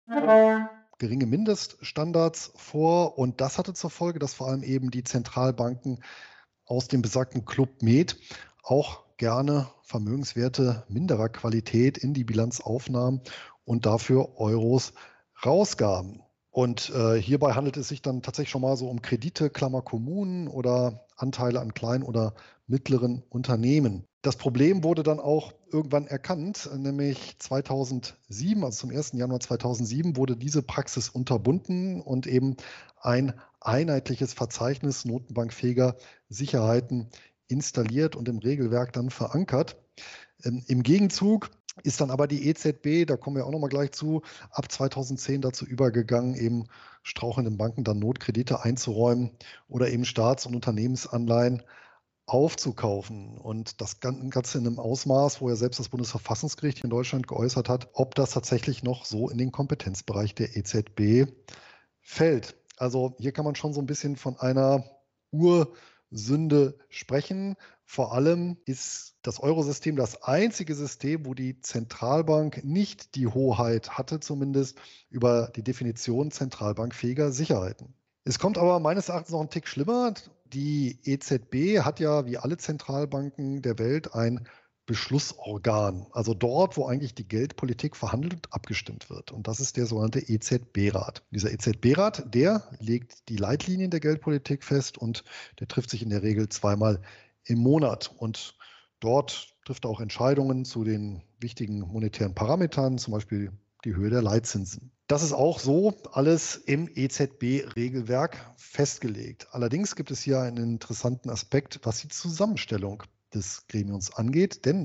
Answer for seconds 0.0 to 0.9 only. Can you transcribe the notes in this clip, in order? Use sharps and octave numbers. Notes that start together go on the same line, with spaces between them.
A#3
D4
D#3
A3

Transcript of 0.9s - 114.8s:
geringe Mindeststandards vor und das hatte zur Folge, dass vor allem eben die Zentralbanken aus dem besagten Club Med auch gerne Vermögenswerte minderer Qualität in die Bilanz aufnahmen und dafür Euros rausgaben. Und äh, hierbei handelt es sich dann tatsächlich schon mal so um Kredite, Klammer Kommunen oder Anteile an kleinen oder mittleren Unternehmen. Das Problem wurde dann auch irgendwann erkannt, nämlich 2007, also zum 1. Januar 2007, wurde diese Praxis unterbunden und eben ein einheitliches Verzeichnis notenbankfähiger Sicherheiten installiert und im Regelwerk dann verankert. Ähm, Im Gegenzug ist dann aber die EZB, da kommen wir auch nochmal gleich zu, ab 2010 dazu übergegangen, eben strauchelnden Banken dann Notkredite einzuräumen oder eben Staats- und Unternehmensanleihen aufzukaufen. Und das Ganze in einem Ausmaß, wo ja selbst das Bundesverfassungsgericht in Deutschland geäußert hat, ob das tatsächlich noch so in den Kompetenzbereich der EZB fällt. Also hier kann man schon so ein bisschen von einer Ur- Sünde sprechen. Vor allem ist das Eurosystem das einzige System, wo die Zentralbank nicht die Hoheit hatte, zumindest über die Definition zentralbankfähiger Sicherheiten. Es kommt aber meines Erachtens noch ein Tick schlimmer. Die EZB hat ja wie alle Zentralbanken der Welt ein Beschlussorgan, also dort, wo eigentlich die Geldpolitik verhandelt und abgestimmt wird. Und das ist der sogenannte EZB-Rat. Dieser EZB-Rat, der legt die Leitlinien der Geldpolitik fest und der trifft sich in der Regel zweimal im Monat. Und dort trifft er auch Entscheidungen zu den wichtigen monetären Parametern, zum Beispiel die Höhe der Leitzinsen. Das ist auch so alles im EZB-Regelwerk festgelegt. Allerdings gibt es hier einen interessanten Aspekt, was die Zusammenstellung des Gremiums angeht. Denn